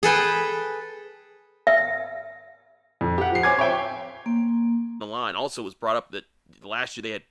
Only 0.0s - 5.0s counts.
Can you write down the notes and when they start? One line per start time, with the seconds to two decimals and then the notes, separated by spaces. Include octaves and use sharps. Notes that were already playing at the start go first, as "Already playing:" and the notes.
0.03 G#4 A4 B4 G5
1.67 E5
3.01 F2
3.18 G4 F#5
3.32 F3 C7
3.43 C5 C#5 G#5 D6 G#6
3.57 C4 C#5 E5 G5
4.26 A#3